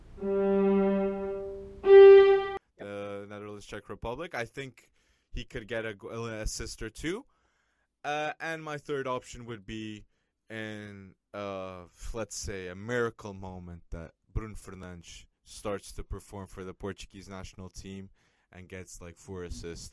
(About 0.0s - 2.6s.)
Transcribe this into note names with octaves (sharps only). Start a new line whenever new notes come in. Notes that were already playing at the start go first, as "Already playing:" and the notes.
G3
G4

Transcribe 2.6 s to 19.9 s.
the Netherlands Czech Republic. I think he could get a, an assist or two. Uh, and my third option would be in uh, let's say a miracle moment that Bruno Fernandes starts to perform for the Portuguese national team and gets like four assists.